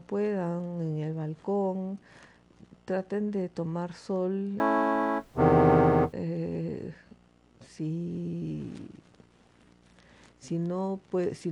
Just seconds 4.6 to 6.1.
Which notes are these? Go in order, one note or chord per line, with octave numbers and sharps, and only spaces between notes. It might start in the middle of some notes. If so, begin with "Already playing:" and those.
Already playing: A3 C#4 E4
E2 C3 D#3